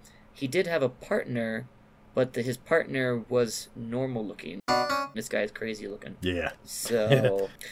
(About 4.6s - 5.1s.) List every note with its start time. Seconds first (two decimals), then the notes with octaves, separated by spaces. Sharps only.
4.68 B2 D4
4.90 C#4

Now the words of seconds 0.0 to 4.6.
He did have a partner, but the, his partner was normal looking.